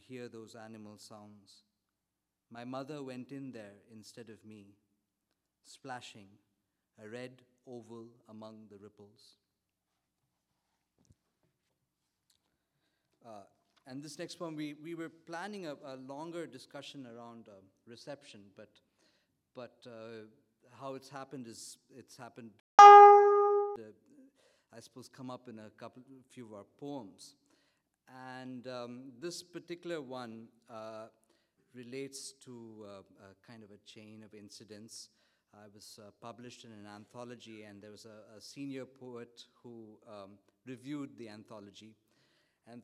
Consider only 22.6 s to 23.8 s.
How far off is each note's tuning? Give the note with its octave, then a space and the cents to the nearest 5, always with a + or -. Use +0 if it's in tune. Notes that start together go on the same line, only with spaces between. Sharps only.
G#4 -30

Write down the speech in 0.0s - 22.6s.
hear those animal sounds. My mother went in there instead of me, splashing, a red oval among the ripples. Uh, and this next one, we, we were planning a, a longer discussion around uh, reception, but, but uh, how it's happened is it's happened,